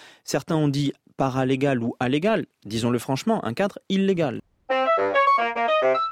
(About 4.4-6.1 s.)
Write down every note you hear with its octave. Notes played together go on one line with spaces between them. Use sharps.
C4
E5
G2
C#5
C#6
A#3
A#3
D#5
C3
E6